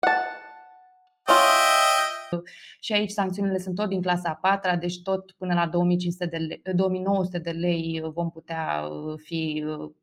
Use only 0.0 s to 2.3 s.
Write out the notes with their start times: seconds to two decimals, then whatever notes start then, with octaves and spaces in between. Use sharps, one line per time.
0.03 F#5 A5
1.29 C#4 F4 D#5 E5 G5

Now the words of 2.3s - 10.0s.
Și aici sancțiunile sunt tot din clasa a patra, deci tot până la 2500 de lei, 2900 de lei vom putea fi